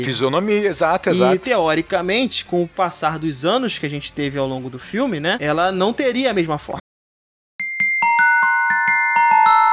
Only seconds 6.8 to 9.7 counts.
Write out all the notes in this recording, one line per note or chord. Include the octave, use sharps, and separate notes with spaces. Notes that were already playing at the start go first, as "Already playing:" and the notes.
C7
C7
A#5
F#6
C6
A6
C7
A#5
A5
E6